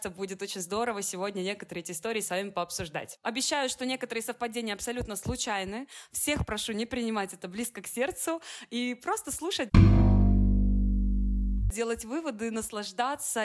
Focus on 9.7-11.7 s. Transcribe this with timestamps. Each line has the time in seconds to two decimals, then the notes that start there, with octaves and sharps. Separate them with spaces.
9.74 G1 E4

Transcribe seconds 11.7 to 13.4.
делать выводы, наслаждаться